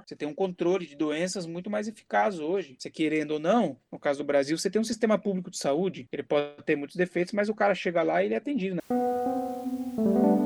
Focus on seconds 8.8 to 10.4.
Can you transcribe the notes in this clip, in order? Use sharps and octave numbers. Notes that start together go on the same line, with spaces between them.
B3
C4
A3
G3
B3
D4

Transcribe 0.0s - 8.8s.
Você tem um controle de doenças muito mais eficaz hoje. Você querendo ou não, no caso do Brasil, você tem um sistema público de saúde, ele pode ter muitos defeitos, mas o cara chega lá e ele é atendido na